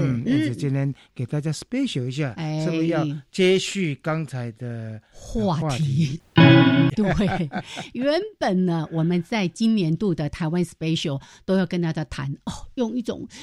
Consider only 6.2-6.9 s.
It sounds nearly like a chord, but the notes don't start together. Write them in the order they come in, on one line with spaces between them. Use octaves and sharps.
E3 C#4 C3